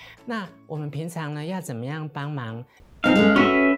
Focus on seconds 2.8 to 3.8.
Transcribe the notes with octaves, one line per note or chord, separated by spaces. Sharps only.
F3 C4 D#4 F5
G#3 A3 C#4
C#4 F#4 B4 E5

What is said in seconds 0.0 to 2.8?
那我们平常呢要怎么样帮忙